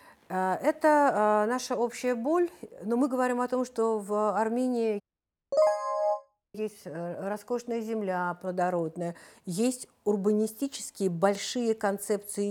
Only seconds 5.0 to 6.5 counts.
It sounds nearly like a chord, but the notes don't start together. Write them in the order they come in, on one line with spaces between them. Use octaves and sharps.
C#5 D#5 C6 G#5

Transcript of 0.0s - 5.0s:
Э, это э, наша общая боль, но мы говорим о том, что в Армении